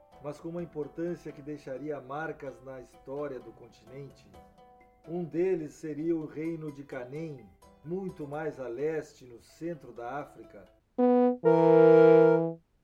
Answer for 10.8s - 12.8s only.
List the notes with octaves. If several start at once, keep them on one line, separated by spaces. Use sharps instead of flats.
B3
E3 A#4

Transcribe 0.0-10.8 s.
mas com uma importância que deixaria marcas na história do continente. Um deles seria o reino de Canem, muito mais a leste, no centro da África,